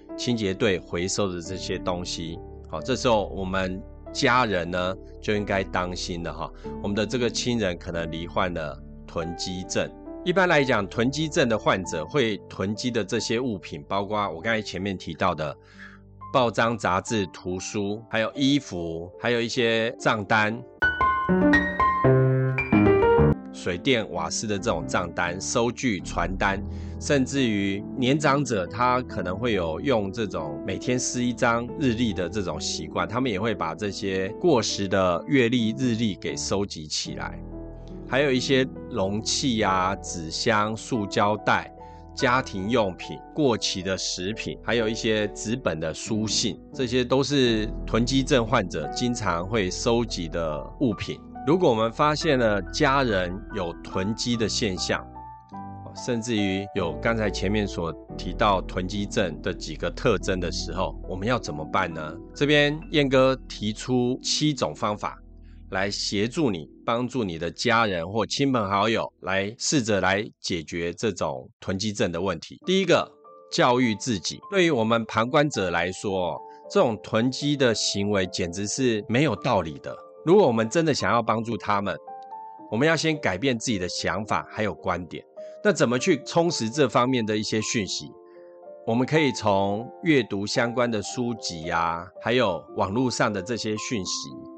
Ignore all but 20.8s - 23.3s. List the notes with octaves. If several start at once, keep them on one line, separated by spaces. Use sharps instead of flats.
F#6
C6
F#3
D4
A#6
C6
C3
D7
G#2
G4
A#4
D2